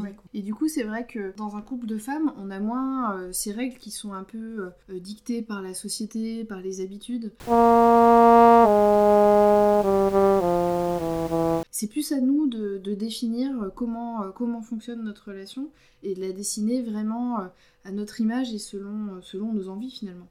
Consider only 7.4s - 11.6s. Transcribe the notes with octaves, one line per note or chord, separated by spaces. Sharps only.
A#3
G#3
G3
G3
F3
E3
E3